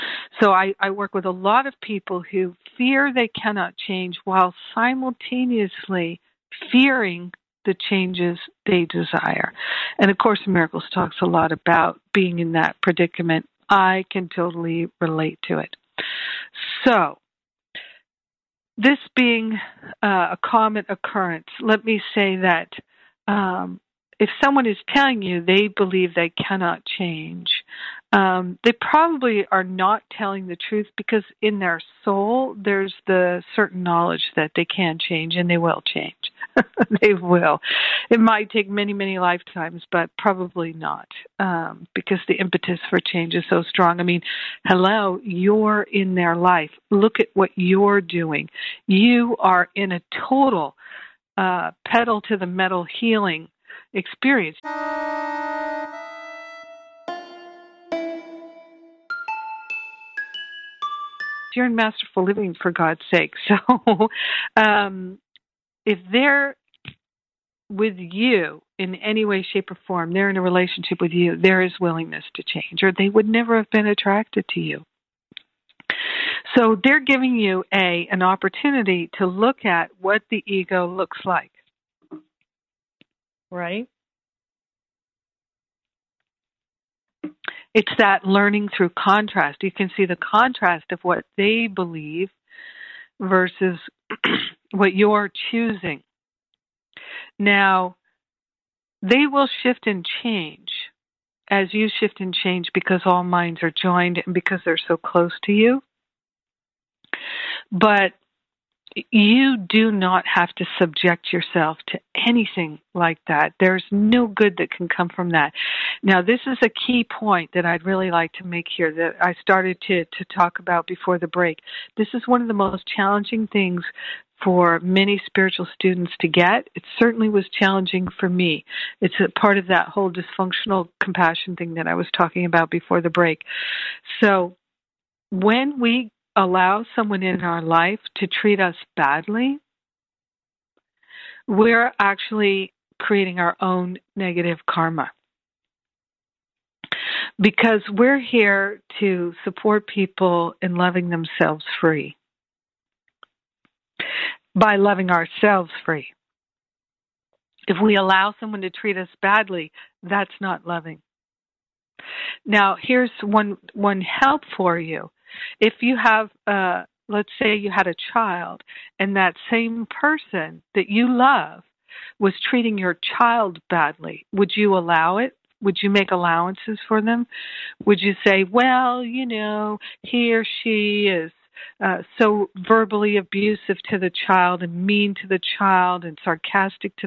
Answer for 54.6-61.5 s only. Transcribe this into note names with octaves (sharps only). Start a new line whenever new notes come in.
D4 D#4 D#5
E5
F4
E4
F6
A5
E7
G#6
F#7
D6
A6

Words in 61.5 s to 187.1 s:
You're in masterful living for God's sake. So um, if they're with you in any way, shape, or form, they're in a relationship with you, there is willingness to change, or they would never have been attracted to you. So they're giving you a an opportunity to look at what the ego looks like. Right? It's that learning through contrast. You can see the contrast of what they believe versus what you're choosing. Now, they will shift and change as you shift and change because all minds are joined and because they're so close to you. But you do not have to subject yourself to anything like that. There's no good that can come from that. Now, this is a key point that I'd really like to make here that I started to, to talk about before the break. This is one of the most challenging things for many spiritual students to get. It certainly was challenging for me. It's a part of that whole dysfunctional compassion thing that I was talking about before the break. So, when we allow someone in our life to treat us badly, we're actually creating our own negative karma. Because we're here to support people in loving themselves free by loving ourselves free. If we allow someone to treat us badly, that's not loving. Now, here's one one help for you. If you have, uh, let's say, you had a child, and that same person that you love was treating your child badly, would you allow it? Would you make allowances for them? Would you say, well, you know, he or she is uh, so verbally abusive to the child and mean to the child and sarcastic to